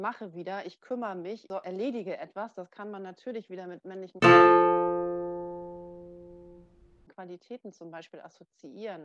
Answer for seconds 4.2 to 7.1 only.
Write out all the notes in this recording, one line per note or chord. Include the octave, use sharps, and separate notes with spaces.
F3 A4